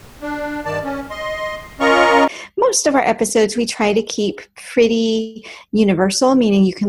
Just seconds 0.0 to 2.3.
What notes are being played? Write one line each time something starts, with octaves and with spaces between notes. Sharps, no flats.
D4
G2 D#3 D5 A5
C#4
D#5 C6
C#4 F4 A#4 D#5 A#5 C#6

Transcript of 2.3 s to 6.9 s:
Most of our episodes we try to keep pretty universal, meaning you can